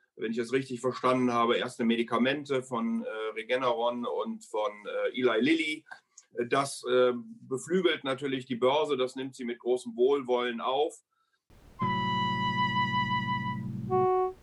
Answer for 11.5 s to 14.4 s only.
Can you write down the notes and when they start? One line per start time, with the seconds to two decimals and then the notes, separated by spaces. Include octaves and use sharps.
11.82 C2 A2 F#3 B5
13.89 F#4